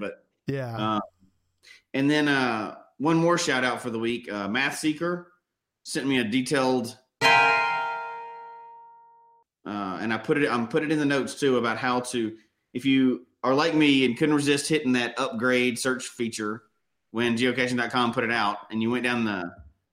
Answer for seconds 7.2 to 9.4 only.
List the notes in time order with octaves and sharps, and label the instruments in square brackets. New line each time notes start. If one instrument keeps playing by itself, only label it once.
[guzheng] A#4 E5 F5 G5 G#5 C6